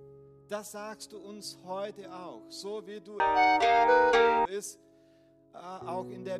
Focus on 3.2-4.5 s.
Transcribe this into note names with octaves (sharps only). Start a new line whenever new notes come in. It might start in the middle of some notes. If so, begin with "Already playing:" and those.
Already playing: D#4 G4 A#4 D5
F#5
A#3 D#4 G4 F5
B4
A#3 D#4 G4 A#4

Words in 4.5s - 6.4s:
es äh, auch in der